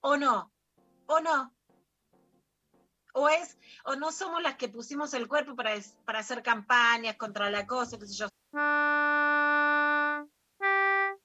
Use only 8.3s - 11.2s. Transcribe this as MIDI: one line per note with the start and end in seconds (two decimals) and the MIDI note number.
8.56 10.19 62
10.62 11.08 67